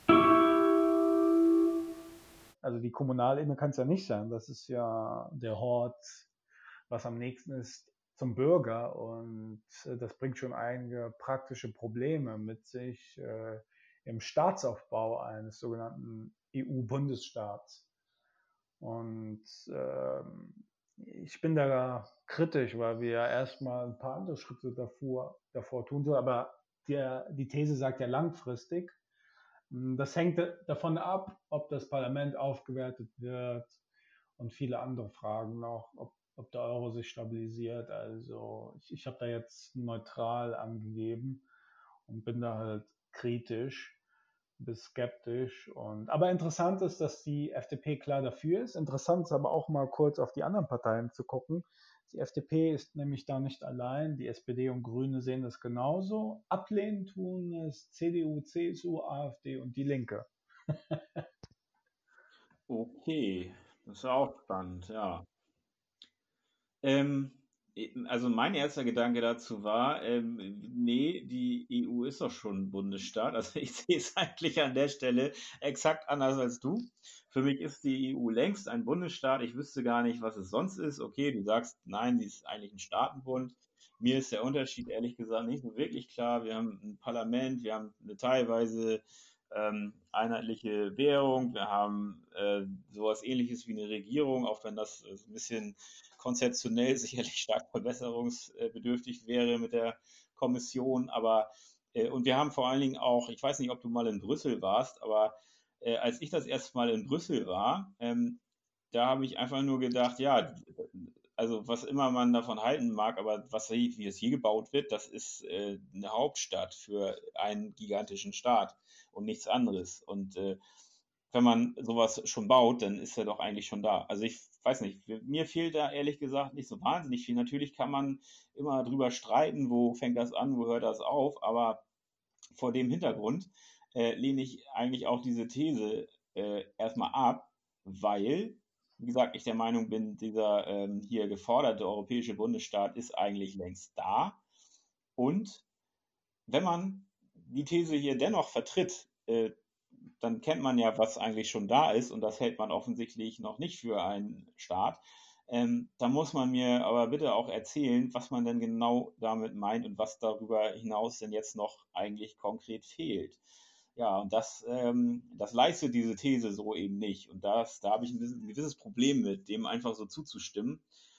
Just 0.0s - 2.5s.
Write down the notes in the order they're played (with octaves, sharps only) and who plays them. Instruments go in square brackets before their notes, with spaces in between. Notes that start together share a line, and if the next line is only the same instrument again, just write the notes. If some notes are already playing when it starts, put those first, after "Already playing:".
[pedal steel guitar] E4 G4 C#6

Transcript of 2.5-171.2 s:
Also die kommunale Ebene kann es ja nicht sein. Das ist ja der Hort, was am nächsten ist zum Bürger und äh, das bringt schon einige praktische Probleme mit sich äh, im Staatsaufbau eines sogenannten EU-Bundesstaats. Und ähm, ich bin da kritisch, weil wir ja erstmal ein paar andere Schritte davor, davor tun sollen. Aber der, die These sagt ja langfristig. Das hängt davon ab, ob das Parlament aufgewertet wird und viele andere Fragen noch, ob, ob der Euro sich stabilisiert. Also ich, ich habe da jetzt neutral angegeben und bin da halt kritisch bis skeptisch. Und, aber interessant ist, dass die FDP klar dafür ist. Interessant ist aber auch mal kurz auf die anderen Parteien zu gucken. Die FDP ist nämlich da nicht allein. Die SPD und Grüne sehen das genauso. Ablehnen tun es CDU, CSU, AfD und die Linke. okay, das ist auch spannend, ja. Ähm, also mein erster Gedanke dazu war, ähm, nee, die EU ist doch schon ein Bundesstaat. Also ich sehe es eigentlich an der Stelle exakt anders als du. Für mich ist die EU längst ein Bundesstaat. Ich wüsste gar nicht, was es sonst ist. Okay, du sagst, nein, sie ist eigentlich ein Staatenbund. Mir ist der Unterschied ehrlich gesagt nicht so wirklich klar. Wir haben ein Parlament, wir haben eine teilweise ähm, einheitliche Währung, wir haben äh, sowas ähnliches wie eine Regierung, auch wenn das äh, ein bisschen konzeptionell sicherlich stark verbesserungsbedürftig wäre mit der Kommission, aber äh, und wir haben vor allen Dingen auch, ich weiß nicht, ob du mal in Brüssel warst, aber äh, als ich das erste Mal in Brüssel war, ähm, da habe ich einfach nur gedacht, ja, also was immer man davon halten mag, aber was wie es hier gebaut wird, das ist äh, eine Hauptstadt für einen gigantischen Staat und nichts anderes. Und äh, wenn man sowas schon baut, dann ist er doch eigentlich schon da. Also ich weiß nicht, mir fehlt da ehrlich gesagt nicht so wahnsinnig viel. Natürlich kann man immer drüber streiten, wo fängt das an, wo hört das auf, aber vor dem Hintergrund äh, lehne ich eigentlich auch diese These äh, erstmal ab, weil wie gesagt, ich der Meinung bin, dieser ähm, hier geforderte europäische Bundesstaat ist eigentlich längst da. Und wenn man die These hier dennoch vertritt, äh, dann kennt man ja, was eigentlich schon da ist und das hält man offensichtlich noch nicht für einen Staat. Ähm, da muss man mir aber bitte auch erzählen, was man denn genau damit meint und was darüber hinaus denn jetzt noch eigentlich konkret fehlt. Ja, und das, ähm, das leistet diese These so eben nicht. Und das, da habe ich ein, bisschen, ein gewisses Problem mit, dem einfach so zuzustimmen.